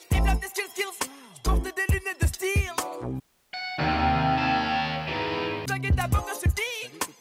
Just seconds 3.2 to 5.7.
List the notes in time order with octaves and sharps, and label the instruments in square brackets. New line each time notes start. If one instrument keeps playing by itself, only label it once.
[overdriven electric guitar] F#5
[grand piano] D#2 [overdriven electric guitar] C3
[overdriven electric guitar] C#5 A5
[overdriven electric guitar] E2 E3 [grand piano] G#2